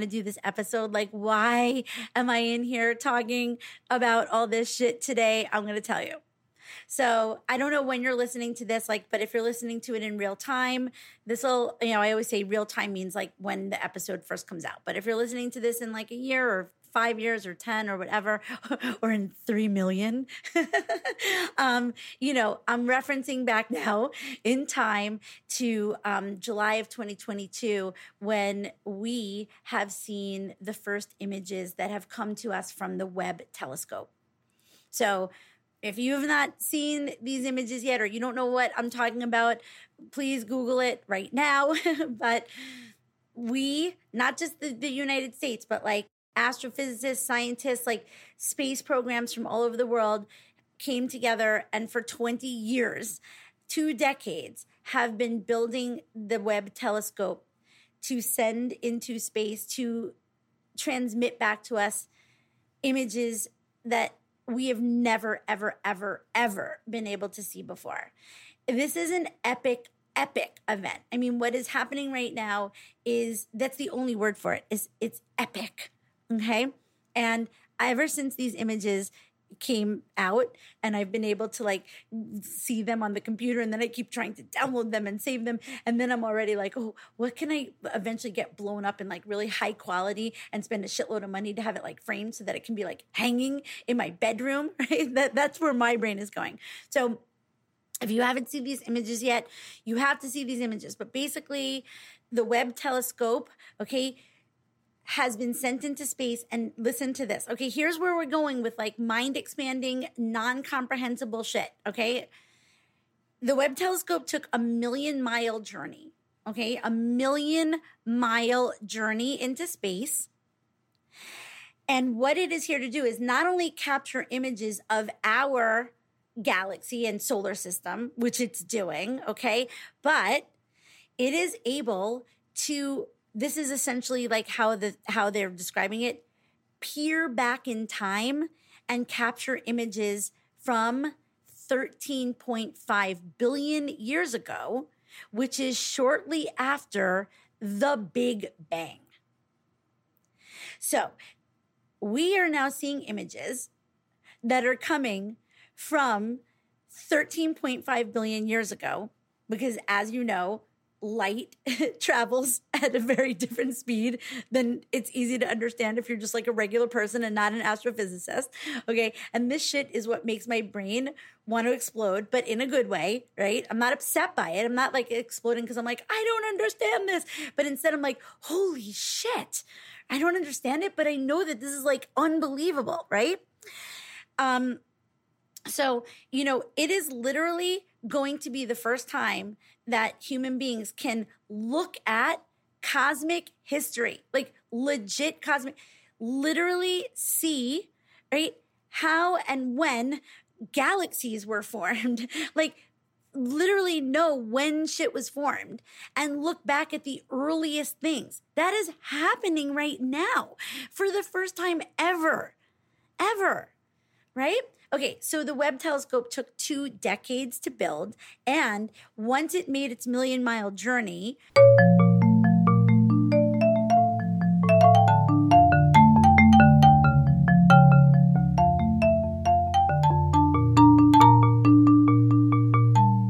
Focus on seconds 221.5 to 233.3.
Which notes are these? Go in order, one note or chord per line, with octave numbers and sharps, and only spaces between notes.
A#2 C#5
F3
A#2
A3
F3
A#2
A3
D4
A3 D5
A3
E5
A3
F5
A2
F3
F3
A2
E5
A2 F5
G5
D3 A5
D4
F2 F5
D3
A3 A5
F2
G5
A3
G5
D3
D2 G5
C#3
F3
F3
C#3 G5
C#3
F3
D2
F2 F5
A3
F2 E5
F2
F2 F5
F2
G5
D3
A5
F2
D4 A5
A#2
D4 A#5
D4
A5
A#2 A#5
A#2
D4
D4
A#2
D4
A#2
A#2
G3 A5